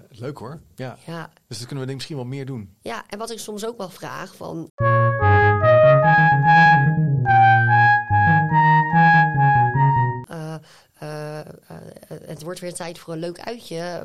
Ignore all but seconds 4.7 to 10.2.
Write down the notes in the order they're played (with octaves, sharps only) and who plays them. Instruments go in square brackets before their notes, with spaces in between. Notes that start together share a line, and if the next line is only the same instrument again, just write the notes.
[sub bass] A#2 [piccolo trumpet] C#5
[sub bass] G2 [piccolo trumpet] G#4
[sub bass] G#2
[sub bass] A#2 [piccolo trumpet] D#5
[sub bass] C#3
[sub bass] D#3 [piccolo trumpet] G#5
[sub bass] D#3
C#3
[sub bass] D#3 [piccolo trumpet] G#5
[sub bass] E3
D#3
C#3
D#3
D#3
C#3
B2
[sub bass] A#2 [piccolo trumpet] G5
[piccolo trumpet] G#5
[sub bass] G#2 [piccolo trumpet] G#5
[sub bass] E3
D#3
[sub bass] D#3 [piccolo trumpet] A#5
[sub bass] E3 [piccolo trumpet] G#5
[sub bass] D#3
[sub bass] C#3 [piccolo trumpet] G#5
[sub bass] B2
[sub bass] C#3 [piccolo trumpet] A#5
[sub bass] B2